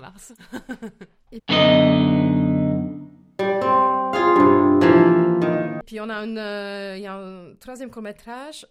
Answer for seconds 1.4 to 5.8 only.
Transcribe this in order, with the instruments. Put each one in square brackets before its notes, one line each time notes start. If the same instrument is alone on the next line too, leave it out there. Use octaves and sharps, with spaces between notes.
[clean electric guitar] F#2 D3 B3 D#4 F#4 D#5
[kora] G3
C4
F4 G#4 F5
G2 C3
E3 F3 A#3
D#3